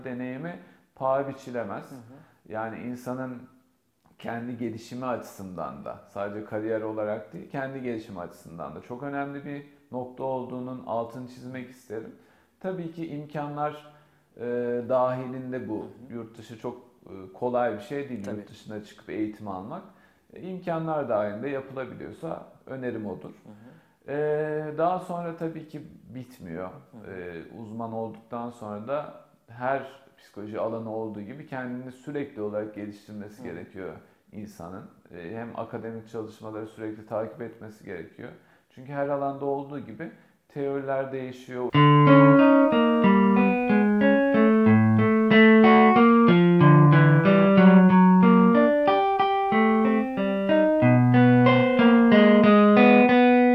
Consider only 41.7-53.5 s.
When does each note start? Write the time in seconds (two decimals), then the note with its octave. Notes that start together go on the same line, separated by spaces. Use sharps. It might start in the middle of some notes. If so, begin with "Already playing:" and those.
41.75 D3
42.07 C#4
42.39 D#4
42.72 A#3
43.04 G3
43.36 B3
43.70 G#3
44.01 C#4
44.34 A3
44.66 A2
44.99 A3
45.31 A3
45.64 F#4
45.96 A#3
46.28 F3
46.61 D3
46.93 E3
47.25 G3
47.57 F#3
47.90 F#3
48.23 A#3
48.55 D4
48.88 G4
49.20 G4
49.52 A3
49.85 C4
50.17 G3
50.49 D#4
50.82 B2
51.14 B3
51.46 C5
51.79 A#3
52.12 G#3
52.44 G#3
52.77 B3
53.09 B3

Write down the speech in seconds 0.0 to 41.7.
deneyimi paha biçilemez. Yani insanın kendi gelişimi açısından da sadece kariyer olarak değil kendi gelişimi açısından da çok önemli bir nokta olduğunun altını çizmek isterim. Tabii ki imkanlar e, dahilinde bu. Yurt dışı çok e, kolay bir şey değil. Tabii. Yurt dışına çıkıp eğitim almak. E, imkanlar dahilinde yapılabiliyorsa önerim odur. E, daha sonra tabii ki bitmiyor. E, uzman olduktan sonra da her psikoloji alanı olduğu gibi kendini sürekli olarak geliştirmesi gerekiyor insanın. E, hem akademik çalışmaları sürekli takip etmesi gerekiyor. Çünkü her alanda olduğu gibi teoriler değişiyor,